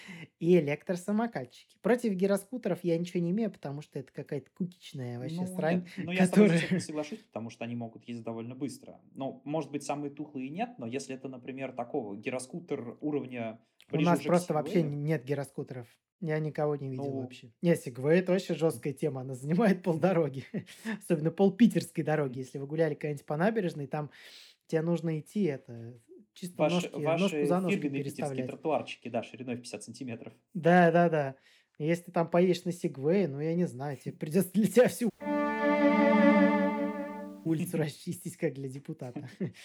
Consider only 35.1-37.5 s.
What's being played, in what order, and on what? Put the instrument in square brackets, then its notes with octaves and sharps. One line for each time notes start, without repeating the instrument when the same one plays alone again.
[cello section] G3 A3 D4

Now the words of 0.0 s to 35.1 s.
и электросамокатчики. Против гироскутеров я ничего не имею, потому что это какая-то кукичная вообще Ну, срань. нет, ну, я с тобой соглашусь, потому что они могут ездить довольно быстро. Ну, может быть, самые тухлые нет, но если это, например, такого гироскутер уровня У нас просто вообще Segway, нет гироскутеров. Я никого не видел Ну. вообще. Не, Сигвей это вообще жесткая тема. Она занимает полдороги. Особенно пол питерской дороги. Если вы гуляли когда-нибудь по набережной, там тебе нужно идти это чисто Ваши, ножки, ваши ножку за ножку переставлять. тротуарчики, да, шириной в 50 сантиметров. Да, да, да. Если ты там поедешь на Сигвей, ну, я не знаю, тебе придется для тебя всю